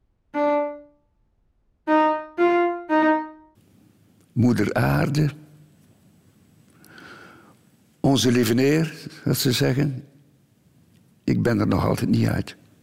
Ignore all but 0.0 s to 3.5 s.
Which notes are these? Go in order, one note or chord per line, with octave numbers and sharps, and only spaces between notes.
D4
D#4
F4
D#4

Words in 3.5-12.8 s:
Moeder Aarde? Onze lieve Neer, wat ze zeggen. Ik ben er nog altijd niet uit.